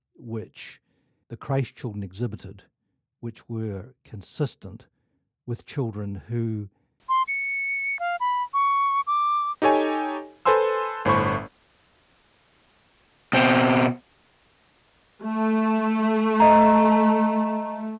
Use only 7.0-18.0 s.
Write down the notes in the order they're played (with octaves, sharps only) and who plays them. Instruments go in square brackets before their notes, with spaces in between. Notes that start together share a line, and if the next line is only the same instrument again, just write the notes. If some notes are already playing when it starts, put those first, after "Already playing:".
[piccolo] C6
C#7
F5
B5
C#6
D6
[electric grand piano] D#4 G4 A4 C#5 G#5
A4 B4 C5 G#5 C6 E6
G1 A2 C5 B5 C#6
[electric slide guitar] B2 C4
[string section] A3
[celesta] D#5 A#5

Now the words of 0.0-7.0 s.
which the Christ children exhibited, which were consistent with children who